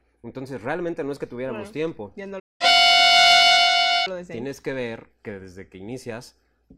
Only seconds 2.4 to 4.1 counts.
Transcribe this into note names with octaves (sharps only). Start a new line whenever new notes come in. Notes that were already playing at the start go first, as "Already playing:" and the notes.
F5 F#5